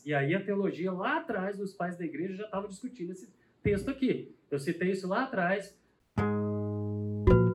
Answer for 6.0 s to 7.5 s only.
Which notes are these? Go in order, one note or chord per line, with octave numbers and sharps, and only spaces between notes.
G#2 G#3
A#2 F3 F#4 B4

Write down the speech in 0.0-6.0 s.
E aí a teologia lá atrás, os pais da igreja já estavam discutindo esse texto aqui. Eu citei isso lá atrás.